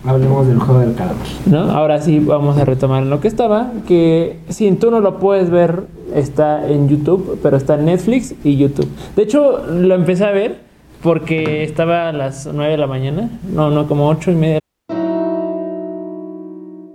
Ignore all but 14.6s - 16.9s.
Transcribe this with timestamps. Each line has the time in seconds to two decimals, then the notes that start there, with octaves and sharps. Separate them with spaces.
14.89 F#3 D#4 E4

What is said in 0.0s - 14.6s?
Hablemos del juego del calamar. ¿no? Ahora sí vamos a retomar en lo que estaba, que si tú no lo puedes ver, está en YouTube, pero está en Netflix y YouTube. De hecho, lo empecé a ver porque estaba a las 9 de la mañana, no, no, como 8 y media de